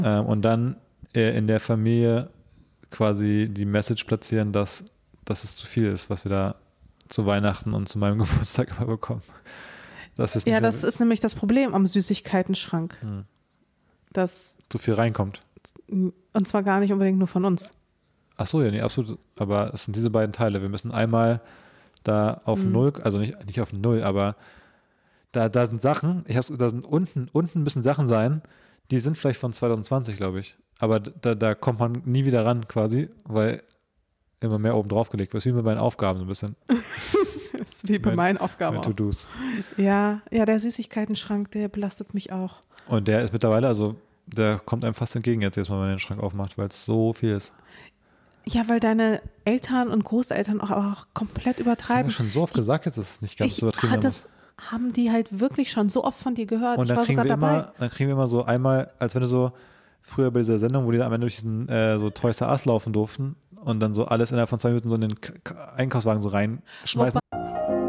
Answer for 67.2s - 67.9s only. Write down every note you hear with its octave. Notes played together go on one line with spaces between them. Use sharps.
A#1 F5
D#5
G#3 C4 F4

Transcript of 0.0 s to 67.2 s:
Ähm, und dann äh, in der Familie quasi die Message platzieren, dass, dass es zu viel ist, was wir da zu Weihnachten und zu meinem Geburtstag immer bekommen. Dass es Ja, das ist nämlich das Problem am Süßigkeitenschrank. Hm. Das, zu viel reinkommt. und zwar gar nicht unbedingt nur von uns. Ach so, ja, nee, absolut. Aber es sind diese beiden Teile. Wir müssen einmal da auf Mhm. Null, also nicht, nicht auf Null, aber da, da sind Sachen, ich hab's, da sind unten, unten müssen Sachen sein, die sind vielleicht von 2020, glaube ich. Aber da, da kommt man nie wieder ran quasi, weil immer mehr oben drauf gelegt wird. Das ist wie mit meinen Aufgaben so ein bisschen. Das ist wie bei meinen Aufgaben auch. To-Dos. Ja, ja, der Süßigkeitenschrank, der belastet mich auch. Und der ist mittlerweile, also der kommt einem fast entgegen jetzt, jetzt mal, wenn man den Schrank aufmacht, weil es so viel ist. Ja, weil deine Eltern und Großeltern auch, auch komplett Das haben übertreiben. wir schon so oft gesagt, jetzt ist es nicht ganz ich so übertrieben. das, haben die halt wirklich schon so oft von dir gehört. Und dann kriegen, wir dabei. immer, dann kriegen wir immer so einmal, als wenn du so früher bei dieser Sendung, wo die dann am Ende durch diesen äh, so Toys R Us laufen durften und dann so alles innerhalb von zwei Minuten so in den K K Einkaufswagen so reinschmeißen.